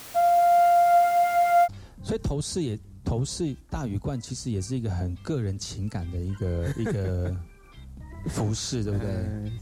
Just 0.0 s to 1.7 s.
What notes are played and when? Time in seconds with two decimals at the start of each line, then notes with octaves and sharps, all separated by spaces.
0.17 F5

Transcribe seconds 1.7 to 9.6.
所以头饰也头饰大羽冠，其实也是一个很个人情感的一个一个服饰，对不对？